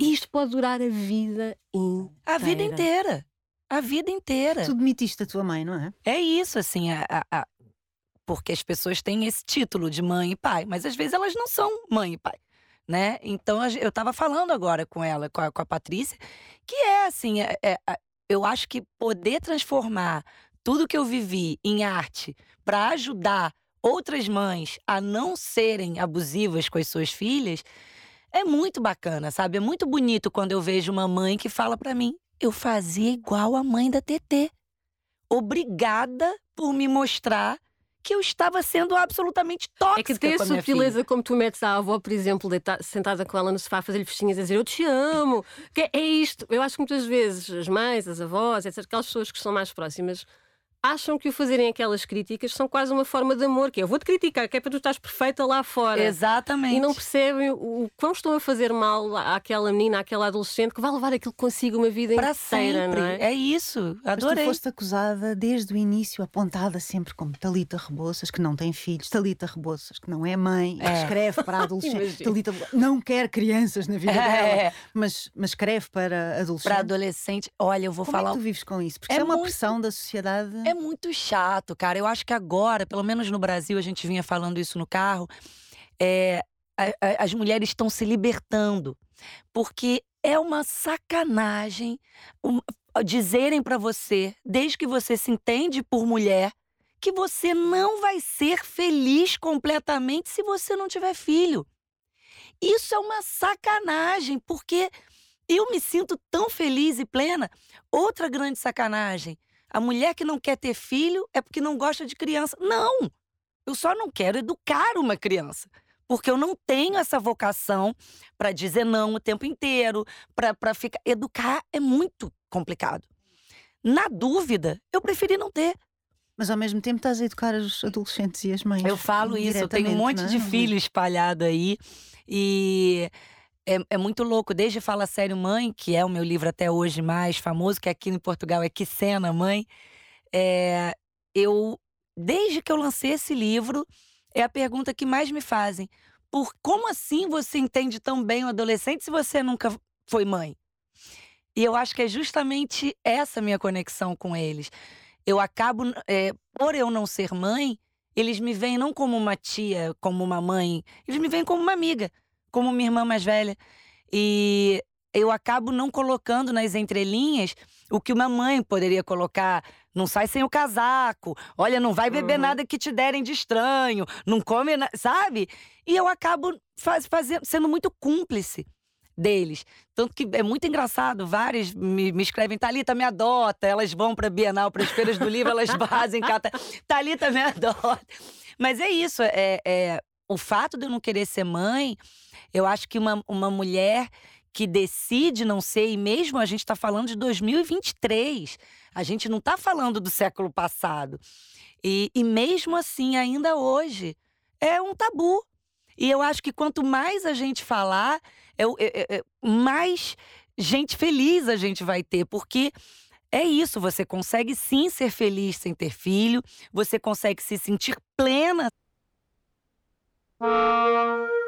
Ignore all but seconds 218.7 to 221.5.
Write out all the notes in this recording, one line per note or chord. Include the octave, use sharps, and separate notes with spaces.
A#3 A4
A#4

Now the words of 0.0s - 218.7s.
E isto pode durar a vida inteira. A vida inteira. A vida inteira. Tu demitiste a tua mãe, não é? É isso, assim, a- a- a- porque as pessoas têm esse título de mãe e pai, mas às vezes elas não são mãe e pai, né? Então eu tava falando agora com ela, com a, com a Patrícia, que é assim, é- é- eu acho que poder transformar tudo que eu vivi em arte para ajudar outras mães a não serem abusivas com as suas filhas é muito bacana, sabe? É muito bonito quando eu vejo uma mãe que fala pra mim: eu fazia igual a mãe da TT. Obrigada por me mostrar que eu estava sendo absolutamente tóxica É que ter com a a minha subtileza filha. como tu metes a avó, por exemplo, sentada com ela no sofá fazer-lhe festinhas a dizer eu te amo. Que é- é isto. Eu acho que muitas vezes as mães, as avós, etc., aquelas pessoas que são mais próximas, acham que o fazerem aquelas críticas são quase uma forma de amor, que é eu vou-te criticar, que é para tu estás perfeita lá fora. Exatamente. E não percebem o quão estão a fazer mal àquela menina, àquela adolescente que vai levar aquilo consigo uma vida Pra inteira, sempre. não é? isso. Mas tu Adorei. foste acusada desde o início, apontada sempre como Talita Rebouças, que não tem filhos, Talita Rebouças, que não é mãe, que É. escreve para adolescentes. Talita não quer crianças na vida dela, É, mas, mas escreve para adolescentes. pra adolescente, olha, eu vou Como falar é que tu vives com isso? Porque É é, uma muito- pressão da sociedade. É muito chato, cara. Eu acho que agora, pelo menos no Brasil, a gente vinha falando isso no carro, é, a- a- as mulheres estão se libertando. Porque é uma sacanagem. um- dizerem para você, desde que você se entende por mulher, que você não vai ser feliz completamente se você não tiver filho. Isso é uma sacanagem, porque eu me sinto tão feliz e plena. Outra grande sacanagem. A mulher que não quer ter filho é porque não gosta de criança. Não! Eu só não quero educar uma criança. Porque eu não tenho essa vocação para dizer não o tempo inteiro, para ficar. Educar é muito complicado. Na dúvida, eu preferi não ter. Mas ao mesmo tempo estás a educar os adolescentes e as mães. Eu falo isso, eu tenho um monte é? de filho espalhado aí. E é, é, muito louco. Desde Fala Sério Mãe, que é o meu livro até hoje mais famoso, que aqui em Portugal é Que Cena Mãe. É, eu, desde que eu lancei esse livro, é a pergunta que mais me fazem. Por como assim você entende tão bem o adolescente se você nunca foi mãe? E eu acho que é justamente essa minha conexão com eles. Eu acabo, é, por eu não ser mãe, eles me veem não como uma tia, como uma mãe, eles me veem como uma amiga, como minha irmã mais velha. E eu acabo não colocando nas entrelinhas o que uma mãe poderia colocar. Não sai sem o casaco. Olha, não vai beber uhum. nada que te derem de estranho. Não come, sabe? E eu acabo faz, fazendo, sendo muito cúmplice deles. Tanto que é muito engraçado, várias me, me escrevem, Thalita me adota, elas vão pra Bienal, para as feiras do livro, elas fazem, cata, Thalita me adota. Mas é isso, é, é, o fato de eu não querer ser mãe, eu acho que uma, uma mulher que decide não ser, e mesmo a gente está falando de 2023, a gente não está falando do século passado. E, e mesmo assim, ainda hoje, é um tabu. E eu acho que quanto mais a gente falar, é, é, é, mais gente feliz a gente vai ter, porque é isso, você consegue sim ser feliz sem ter filho, você consegue se sentir plena